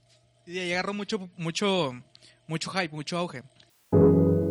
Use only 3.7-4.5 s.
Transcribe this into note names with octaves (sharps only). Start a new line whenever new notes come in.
F#2 E3 G#3 G#4 B4